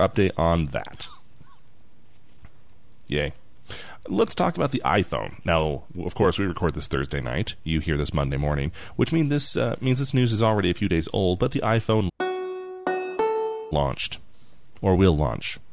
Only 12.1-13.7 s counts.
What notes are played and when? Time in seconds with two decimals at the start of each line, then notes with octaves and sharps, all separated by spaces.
12.20 F#4
12.87 F#4
13.19 A4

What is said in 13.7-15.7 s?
launched, or will launch.